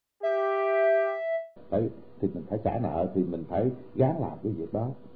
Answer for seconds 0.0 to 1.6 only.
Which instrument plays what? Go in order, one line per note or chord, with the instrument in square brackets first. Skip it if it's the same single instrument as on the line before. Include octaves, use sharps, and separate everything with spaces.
[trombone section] G4 [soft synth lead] E5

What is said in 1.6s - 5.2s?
phải thì mình phải trả nợ thì mình phải gán làm cái việc đó.